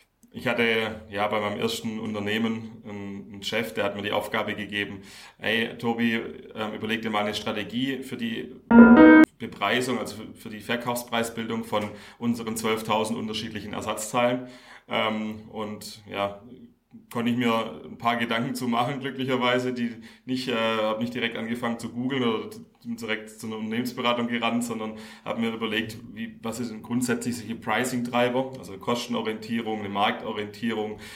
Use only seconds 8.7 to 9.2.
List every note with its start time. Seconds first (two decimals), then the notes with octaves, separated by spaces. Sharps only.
8.71 A#3
8.78 B3
8.97 D#4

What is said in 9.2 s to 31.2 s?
Bepreisung, also für die Verkaufspreisbildung von unseren 12.000 unterschiedlichen Ersatzteilen. Ähm, und ja, konnte ich mir ein paar Gedanken zu machen, glücklicherweise, die nicht, äh, habe nicht direkt angefangen zu googeln oder direkt zu einer Unternehmensberatung gerannt, sondern habe mir überlegt, wie, was ist grundsätzlich solche Pricing-Treiber, also Kostenorientierung, eine Marktorientierung